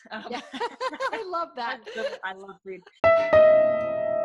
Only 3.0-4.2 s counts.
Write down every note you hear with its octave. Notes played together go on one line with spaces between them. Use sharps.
E5
D#5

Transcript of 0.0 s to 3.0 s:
Um, yeah. I love that. I love food.